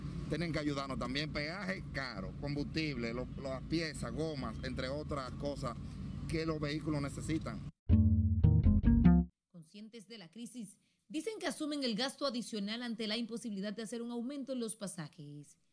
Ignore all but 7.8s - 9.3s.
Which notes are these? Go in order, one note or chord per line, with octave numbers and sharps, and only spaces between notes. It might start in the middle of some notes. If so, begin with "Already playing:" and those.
E2 G2 A3
E2 A2 D#3
D#1 F2 G#3
G1 C#2 C3 A#3
C#2 F3 B3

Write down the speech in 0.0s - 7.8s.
tienen que ayudarnos también. Peaje caro, combustible, las piezas, gomas, entre otras cosas que los vehículos necesitan.